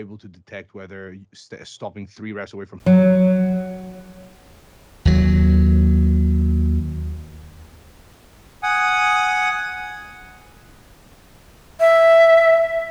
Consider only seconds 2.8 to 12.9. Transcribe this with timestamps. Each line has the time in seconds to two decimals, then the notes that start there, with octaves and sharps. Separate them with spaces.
2.86 F#3
5.05 D#2 F#3
8.63 F#5 G#5 D#6
11.80 E5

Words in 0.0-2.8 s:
able to detect whether st- stopping three reps away from